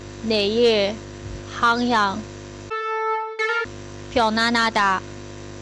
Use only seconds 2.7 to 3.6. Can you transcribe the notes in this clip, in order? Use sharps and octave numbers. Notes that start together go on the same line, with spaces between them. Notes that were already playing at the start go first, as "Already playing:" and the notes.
Already playing: A4
A4
A#4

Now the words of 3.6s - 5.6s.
편안하다,